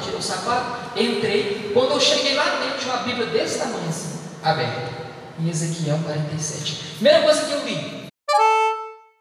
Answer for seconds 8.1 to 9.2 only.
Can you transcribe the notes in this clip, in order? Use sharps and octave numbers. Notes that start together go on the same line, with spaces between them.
D5
G#5
A4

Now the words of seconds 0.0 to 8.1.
tirei o sapato, entrei. Quando eu cheguei lá dentro, tinha uma Bíblia desse tamanho assim, aberta. Em Ezequiel 47. Primeira coisa que eu li.